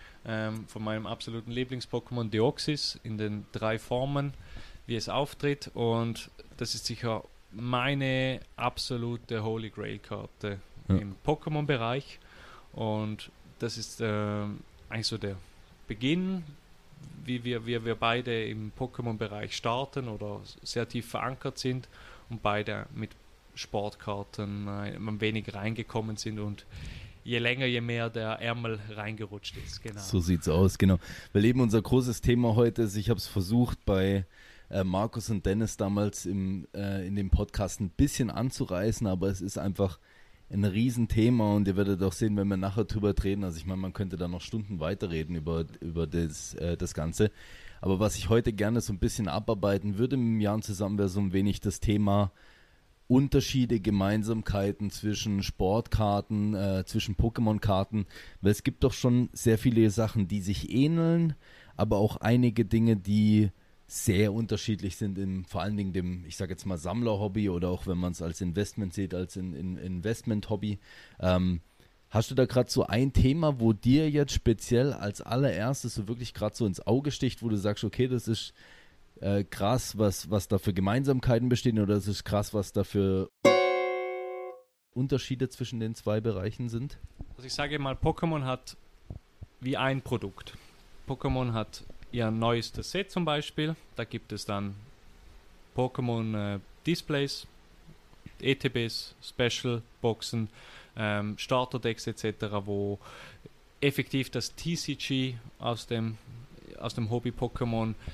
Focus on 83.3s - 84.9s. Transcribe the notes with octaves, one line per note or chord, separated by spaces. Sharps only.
F#4 C5 C#5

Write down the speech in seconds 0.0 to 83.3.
ähm, von meinem absoluten Lieblings-Pokémon Deoxys in den drei Formen, wie es auftritt. Und das ist sicher meine absolute Holy Grail-Karte ja. im Pokémon-Bereich. Und das ist äh, eigentlich so der Beginn, wie wir, wie wir beide im Pokémon-Bereich starten oder sehr tief verankert sind und beide mit Sportkarten äh, ein wenig reingekommen sind und je länger, je mehr der Ärmel reingerutscht ist. Genau. So sieht's aus, genau. Weil eben unser großes Thema heute ist, ich habe es versucht bei äh, Markus und Dennis damals im, äh, in dem Podcast ein bisschen anzureißen, aber es ist einfach ein Riesenthema und ihr werdet auch sehen, wenn wir nachher drüber reden. Also ich meine, man könnte da noch Stunden weiterreden über, über das, äh, das Ganze. Aber was ich heute gerne so ein bisschen abarbeiten würde dem Jan zusammen, wäre so ein wenig das Thema Unterschiede, Gemeinsamkeiten zwischen Sportkarten, äh, zwischen Pokémon-Karten, weil es gibt doch schon sehr viele Sachen, die sich ähneln, aber auch einige Dinge, die sehr unterschiedlich sind, im, vor allen Dingen dem, ich sage jetzt mal Sammler-Hobby oder auch wenn man es als Investment sieht, als in, in Investment-Hobby. Ähm, hast du da gerade so ein Thema, wo dir jetzt speziell als allererstes so wirklich gerade so ins Auge sticht, wo du sagst, okay, das ist äh, krass, was, was da für Gemeinsamkeiten bestehen oder ist es krass, was da für